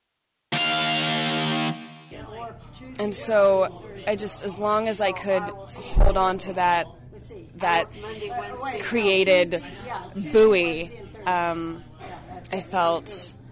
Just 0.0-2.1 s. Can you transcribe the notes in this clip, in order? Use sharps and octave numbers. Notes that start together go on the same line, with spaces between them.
D#2 F5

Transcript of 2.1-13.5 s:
and so I just as long as I could hold on to that that created buoy, um, I felt